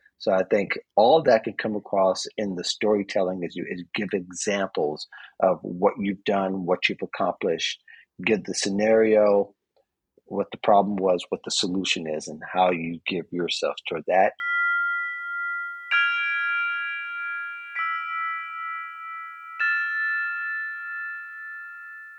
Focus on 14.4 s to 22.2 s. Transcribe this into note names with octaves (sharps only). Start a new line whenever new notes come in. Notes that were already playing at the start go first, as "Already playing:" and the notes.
Already playing: F6 B6
F6 G#6 D7 F7
E6 B6 D7
F6 A6 E7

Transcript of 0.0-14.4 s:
So I think all that can come across in the storytelling as you is give examples of what you've done, what you've accomplished, give the scenario, what the problem was, what the solution is, and how you give yourself toward that,